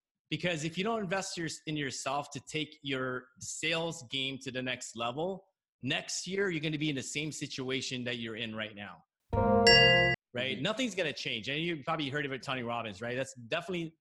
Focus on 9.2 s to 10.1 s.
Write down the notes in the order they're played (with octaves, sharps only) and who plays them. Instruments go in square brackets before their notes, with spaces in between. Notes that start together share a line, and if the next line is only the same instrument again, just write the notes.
[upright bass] G#2 [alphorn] A#3 [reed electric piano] A#4 C5
[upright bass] C2 [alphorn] F3 [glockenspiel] G#6 B6 F7